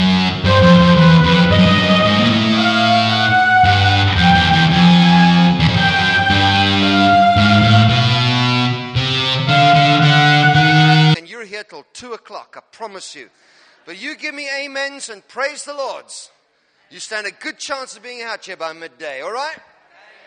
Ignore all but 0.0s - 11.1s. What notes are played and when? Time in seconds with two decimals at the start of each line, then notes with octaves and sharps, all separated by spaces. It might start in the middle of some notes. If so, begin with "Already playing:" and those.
Already playing: F#2
0.45 G2 C5
0.63 F2
0.80 F2
0.97 E2 B4
1.24 F2
1.51 G2 D#5
1.58 F#2
1.66 G2
1.78 F#2
2.04 G#2
2.19 A#2
2.31 A2
2.58 F5
3.11 F#5
3.64 G2
4.16 F2 G5
4.35 E2
4.52 E2
4.70 F2 G#5
5.60 E2
5.68 F2
5.77 F#2 G5
6.30 G2
6.83 F5
7.36 G#2
7.62 A2
7.89 B2
8.96 C3
9.49 D3 F5
9.75 D3
10.02 D3 F#5
10.55 D#3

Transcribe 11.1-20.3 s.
and you're here till two o'clock, I promise you. But you give me amens and praise the Lord's. You stand a good chance of being out here by midday, all right?